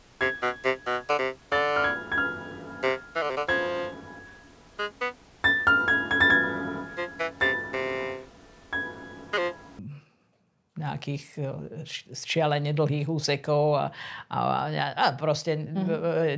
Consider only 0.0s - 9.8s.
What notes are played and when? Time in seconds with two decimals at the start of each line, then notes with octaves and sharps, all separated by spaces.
0.21 C3 G#6
0.42 B2
0.65 C3
0.87 B2
1.09 D3
1.19 C3
1.52 D3 A6
1.76 F6
1.84 G#6
2.12 G#6
2.18 F6
2.83 C3
3.15 E3
3.22 D3
3.30 C3
3.37 D3
3.48 F3 G#6
4.79 G#3
5.01 B3
5.44 A6
5.67 F6
5.88 G#6
6.11 G#6
6.20 A6
6.30 G#6
6.98 F3
7.20 E3
7.41 C3 A6
7.74 C3
8.73 G#6
9.33 G#3
9.38 F3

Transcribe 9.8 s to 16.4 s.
nejakých e, šialene dlhých úsekov a, a, a proste mm-hmm.